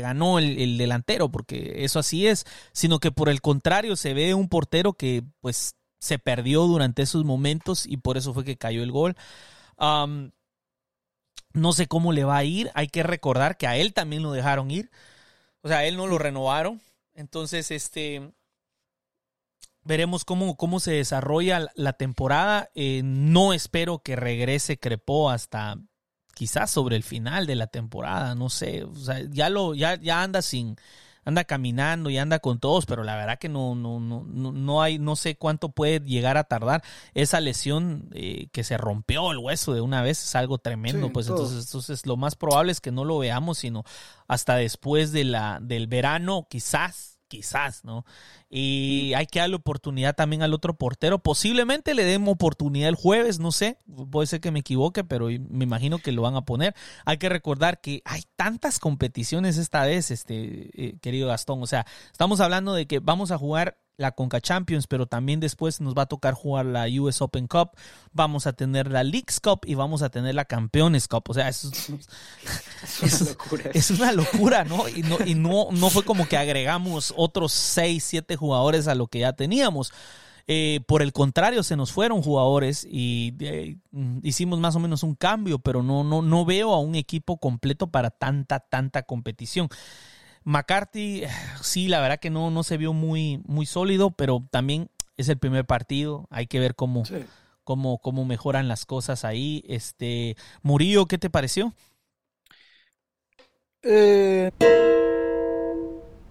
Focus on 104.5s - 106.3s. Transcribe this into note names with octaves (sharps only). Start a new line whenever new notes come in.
E4 A#4 C5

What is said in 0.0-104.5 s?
ganó el, el delantero, porque eso así es, sino que por el contrario se ve un portero que pues se perdió durante esos momentos y por eso fue que cayó el gol. no sé cómo le va a ir. Hay que recordar que a él también lo dejaron ir. O sea, a él no lo renovaron. Entonces, este. Veremos cómo, cómo se desarrolla la temporada. Eh, no espero que regrese Crepó hasta quizás sobre el final de la temporada. No sé. O sea, ya lo, ya, ya anda sin, anda caminando y anda con todos, pero la verdad que no, no, no, no hay, no sé cuánto puede llegar a tardar. Esa lesión eh, que se rompió el hueso de una vez es algo tremendo, pues entonces, entonces lo más probable es que no lo veamos, sino hasta después de la, del verano, quizás quizás, ¿no? Y hay que darle oportunidad también al otro portero. Posiblemente le demos oportunidad el jueves, no sé, puede ser que me equivoque, pero me imagino que lo van a poner. Hay que recordar que hay tantas competiciones esta vez, este eh, querido Gastón. O sea, estamos hablando de que vamos a jugar la Conca Champions, pero también después nos va a tocar jugar la US Open Cup, vamos a tener la Leagues Cup y vamos a tener la Campeones Cup. O sea, es, es, una, locura. ¿no? Y, no, y no, no fue como que agregamos otros 6, 7 jugadores a lo que ya teníamos. Eh, por el contrario, se nos fueron jugadores y eh, hicimos más o menos un cambio, pero no, no, no veo a un equipo completo para tanta, tanta competición. McCarthy, sí, la verdad que no, no se vio muy, muy sólido, pero también es el primer partido. Hay que ver cómo, cómo, cómo mejoran las cosas ahí. Este, Murillo, ¿qué te pareció? Eh,